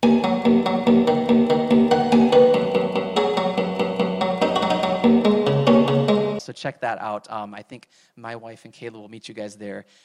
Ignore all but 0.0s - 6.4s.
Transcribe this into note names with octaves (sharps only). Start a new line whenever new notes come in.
D#2 G#5
F#3
D#2
F#3
D#2
D#3
D#2
D#3
D#2
D#3 F#5
D#2 G#5
D#3 B4
F#2
F#2
F#2
F#3 G#4
F#3
F#2
F#2
F#2
F#3
F#2 D#4
F#4
F#3
D#4
F#3
D#2
G#3
C#3
D#2 C#4
C#3
G#3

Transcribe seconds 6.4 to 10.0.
So, check that out. Um, I think my wife and Kayla will meet you guys there